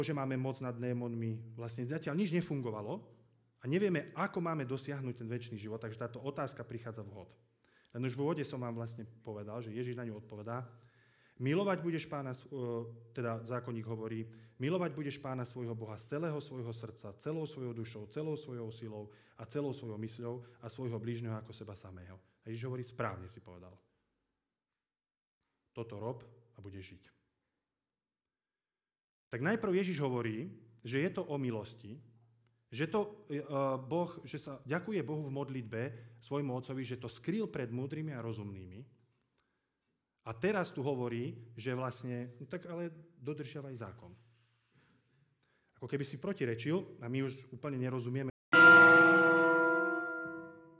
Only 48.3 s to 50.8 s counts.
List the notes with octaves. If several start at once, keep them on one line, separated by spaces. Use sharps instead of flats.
E4 F4 B4 F6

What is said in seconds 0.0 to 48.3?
že máme moc nad démonmi, vlastne zatiaľ nič nefungovalo a nevieme, ako máme dosiahnuť ten väčší život, takže táto otázka prichádza vhod. Len už v úvode som vám vlastne povedal, že Ježiš na ňu odpovedá, milovať budeš pána, teda zákonník hovorí, milovať budeš pána svojho Boha z celého svojho srdca, celou svojou dušou, celou svojou silou a celou svojou mysľou a svojho blížneho ako seba samého. A Ježiš hovorí, správne si povedal. Toto rob a budeš žiť. Tak najprv Ježiš hovorí, že je to o milosti, že to e, boh, že sa ďakuje Bohu v modlitbe svojmu otcovi, že to skryl pred múdrymi a rozumnými. A teraz tu hovorí, že vlastne, no tak ale dodržiavaj zákon. Ako keby si protirečil, a my už úplne nerozumieme